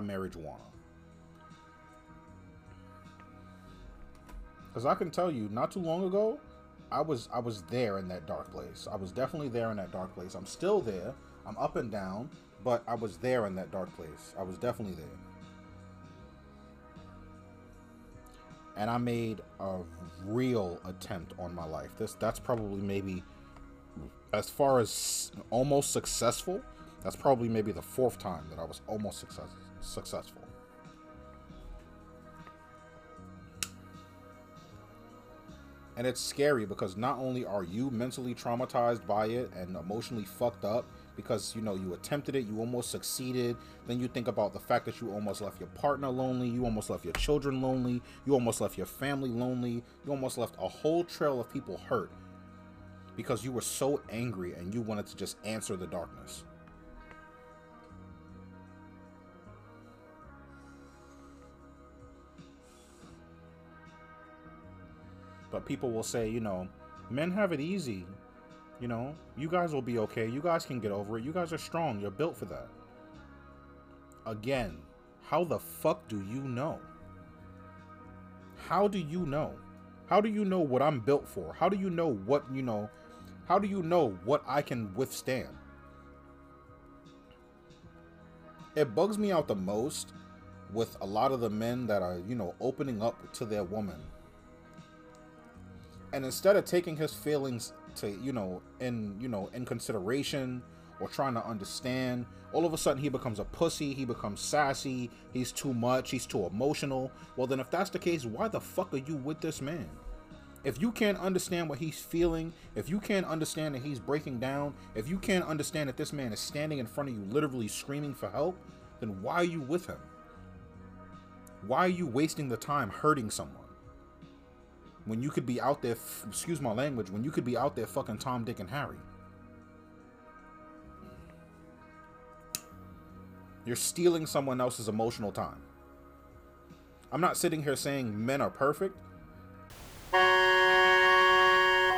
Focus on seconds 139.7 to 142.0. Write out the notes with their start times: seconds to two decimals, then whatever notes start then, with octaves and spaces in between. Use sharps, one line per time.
140.13 F#4 C#5 A#5 C6